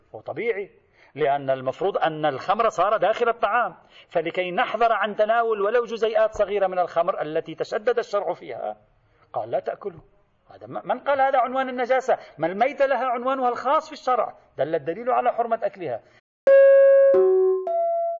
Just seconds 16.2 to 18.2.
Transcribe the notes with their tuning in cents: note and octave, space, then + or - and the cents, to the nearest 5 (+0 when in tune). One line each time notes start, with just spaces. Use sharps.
C#5 -20
F#4 +25
E5 +45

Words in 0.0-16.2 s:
هو طبيعي. لأن المفروض أن الخمر صار داخل الطعام. فلكي نحذر عن تناول ولو جزيئات صغيرة من الخمر التي تشدد الشرع فيها. قال لا تأكله هذا من قال هذا عنوان النجاسة؟ ما الميتة لها عنوانها الخاص في الشرع. دل الدليل على حرمة أكلها.